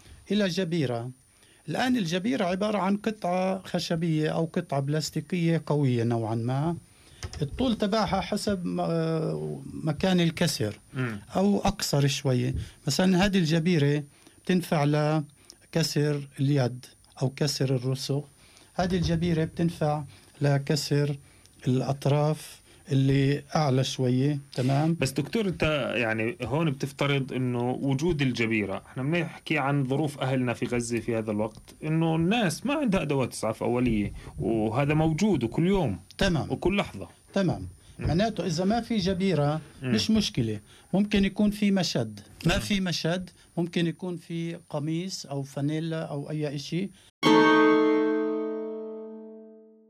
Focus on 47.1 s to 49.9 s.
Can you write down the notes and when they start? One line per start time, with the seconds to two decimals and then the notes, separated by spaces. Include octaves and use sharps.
47.23 A3 D#4 C6 C#6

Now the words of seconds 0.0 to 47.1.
إلى جبيرة. الآن الجبيرة عبارة عن قطعة خشبية أو قطعة بلاستيكية قوية نوعا ما. الطول تبعها حسب مكان الكسر أو أقصر شوية. مثلا هذه الجبيرة بتنفع لكسر اليد أو كسر الرسغ هذه الجبيرة بتنفع لكسر الأطراف اللي أعلى شوية تمام؟ بس دكتور أنت يعني هون بتفترض إنه وجود الجبيرة. إحنا بنحكي عن ظروف أهلنا في غزة في هذا الوقت إنه الناس ما عندها أدوات إسعاف أولية وهذا موجود وكل يوم تمام. وكل لحظة. تمام. معناته إذا ما في جبيرة مش مشكلة. ممكن يكون في مشد. ما في مشد ممكن يكون في قميص أو فانيلا أو أي شيء